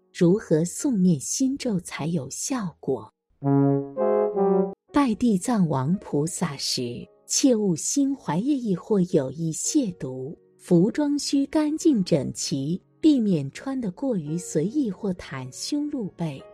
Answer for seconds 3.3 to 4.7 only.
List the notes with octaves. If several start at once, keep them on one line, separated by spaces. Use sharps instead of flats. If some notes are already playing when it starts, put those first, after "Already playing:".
C#3
G#3 F#4 G#4 C5 E5
F#3 G3